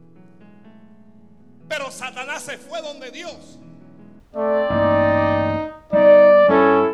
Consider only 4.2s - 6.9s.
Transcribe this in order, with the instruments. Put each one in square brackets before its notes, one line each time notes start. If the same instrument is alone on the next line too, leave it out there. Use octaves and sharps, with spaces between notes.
[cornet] A3 [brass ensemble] C4 D5
[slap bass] A1 G2 A#3 [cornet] D#4
[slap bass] G3 B3 [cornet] D#4 [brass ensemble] D5
[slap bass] G2 G3 [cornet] C#4 [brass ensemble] E4 A4